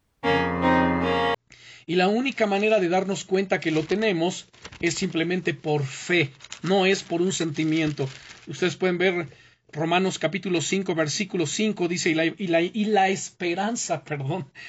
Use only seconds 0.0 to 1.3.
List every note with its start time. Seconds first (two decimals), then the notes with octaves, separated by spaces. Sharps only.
0.23 F2 C#3 A#3 C#4
0.61 C4 D#4
1.01 A#3 C#4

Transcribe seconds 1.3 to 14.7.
Y la única manera de darnos cuenta que lo tenemos es simplemente por fe, no es por un sentimiento. Ustedes pueden ver Romanos capítulo 5, versículo 5 dice, y la, y, la, y la, esperanza, perdón,